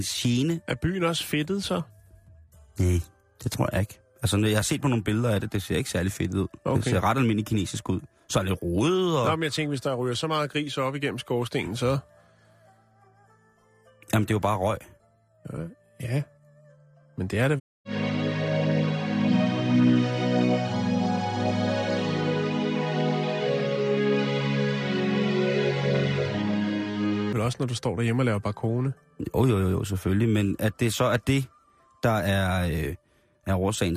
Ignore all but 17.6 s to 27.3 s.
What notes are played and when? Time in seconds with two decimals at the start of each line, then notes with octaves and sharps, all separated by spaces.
17.84 G#2 D#3 G#3 B3 D#4 C#5
19.23 B2 F#3 B3 D#4 D#5
19.93 F#5
20.62 G#2 F#3 B3 G#5
20.96 F#5
21.31 D#5
21.66 C#5
22.00 D#3 G#3 B3 D#4 B4
22.35 G#4
22.70 F#4
23.39 C#3 G#3 C#4 G#4
23.73 G#4
24.08 B4
24.77 F#2 C#3 G#3 C#4 F#4
25.12 B4
25.47 G#4
25.81 F#4
26.16 G#2 G#3 D#4
26.51 G#4